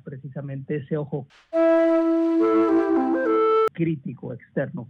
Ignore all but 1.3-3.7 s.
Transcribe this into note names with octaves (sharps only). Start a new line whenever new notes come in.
E4 E5
A4
G4
C4
C5
A4